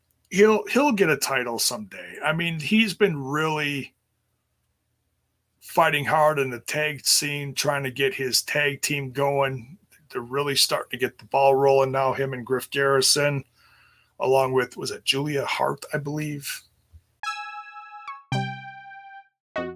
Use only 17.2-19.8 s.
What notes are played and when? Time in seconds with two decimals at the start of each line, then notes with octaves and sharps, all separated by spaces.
17.23 G#5 E6
18.08 C#6
18.32 C3 G3 G5
19.56 F2 F#4 D#5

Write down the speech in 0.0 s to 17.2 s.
he'll he'll get a title someday. I mean, he's been really fighting hard in the tag scene, trying to get his tag team going. They're really starting to get the ball rolling now. Him and Griff Garrison, along with was it Julia Hart, I believe.